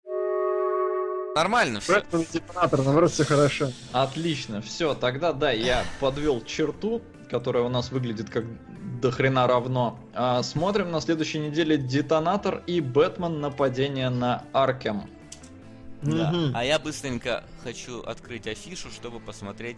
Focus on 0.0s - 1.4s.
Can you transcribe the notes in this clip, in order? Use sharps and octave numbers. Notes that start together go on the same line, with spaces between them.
F#4 G#4 D#5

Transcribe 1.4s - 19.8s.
нормально все. Бэтмен с детонатором, наоборот, все хорошо. Отлично, все, тогда да, я подвел черту, которая у нас выглядит как до хрена равно. А, смотрим на следующей неделе Детонатор и Бэтмен нападение на Аркем. Да. Угу. А я быстренько хочу открыть афишу, чтобы посмотреть.